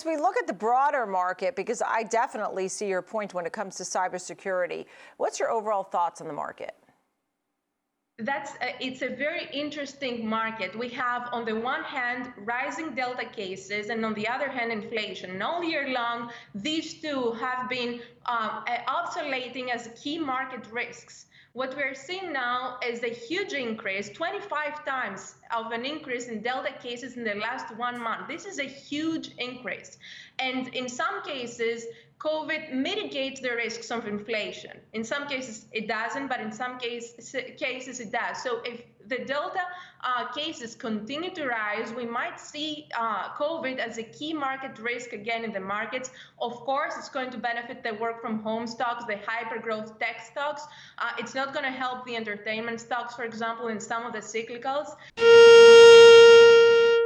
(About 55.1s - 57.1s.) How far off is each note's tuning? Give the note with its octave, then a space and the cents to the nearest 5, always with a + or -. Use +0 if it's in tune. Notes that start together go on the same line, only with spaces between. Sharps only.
A#4 -5